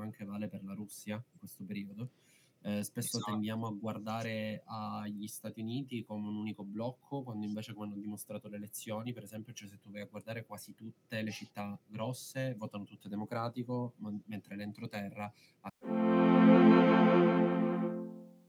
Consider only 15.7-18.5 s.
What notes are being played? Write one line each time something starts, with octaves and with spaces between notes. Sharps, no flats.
F3 A3 C4